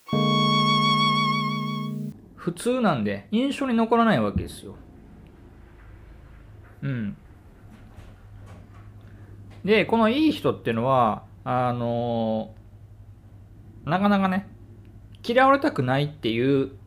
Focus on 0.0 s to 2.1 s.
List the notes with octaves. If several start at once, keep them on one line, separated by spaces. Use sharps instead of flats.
D3 G#3 A#3 C#6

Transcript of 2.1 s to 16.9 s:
普通なんで、印象に残らないわけですよ。うん。で、このいい人っていうのは、あのなかなかね、嫌われたくないっていう